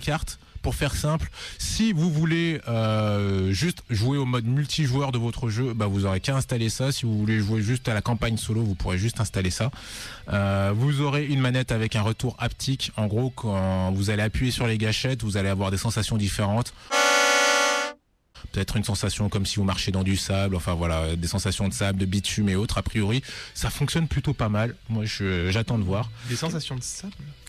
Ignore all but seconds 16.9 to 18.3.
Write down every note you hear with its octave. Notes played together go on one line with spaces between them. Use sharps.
B3 C#4 D4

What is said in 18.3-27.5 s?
Peut-être une sensation comme si vous marchez dans du sable. Enfin voilà, des sensations de sable, de bitume et autres. A priori, ça fonctionne plutôt pas mal. Moi, j'attends de voir. Des sensations de sable?